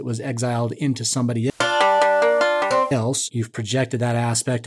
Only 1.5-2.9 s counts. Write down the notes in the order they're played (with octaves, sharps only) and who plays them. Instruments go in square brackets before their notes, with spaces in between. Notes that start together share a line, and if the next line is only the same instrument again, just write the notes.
[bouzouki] D4 [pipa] F4
[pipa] G3
G3
A#3
F4
G3
[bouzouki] C4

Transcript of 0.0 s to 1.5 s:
was exiled into somebody